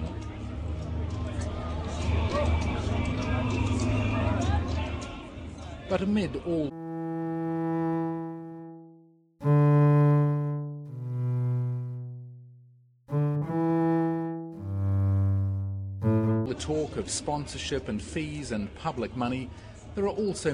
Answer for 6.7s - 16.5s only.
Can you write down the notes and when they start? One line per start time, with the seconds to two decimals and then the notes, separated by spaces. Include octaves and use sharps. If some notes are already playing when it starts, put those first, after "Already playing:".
Already playing: E3
9.43 D3
10.90 B2
13.10 D3
13.45 E3
14.56 G2
16.02 A2